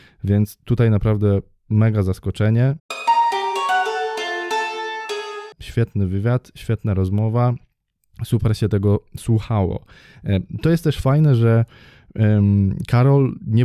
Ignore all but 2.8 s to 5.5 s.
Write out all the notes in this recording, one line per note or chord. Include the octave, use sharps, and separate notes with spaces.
D#6
A#5
G4
C#5
F#5
A4
F4
A4
G#4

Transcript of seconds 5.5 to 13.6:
świetny wywiad, świetna rozmowa super się tego słuchało. E, to jest też fajne, że Karol nie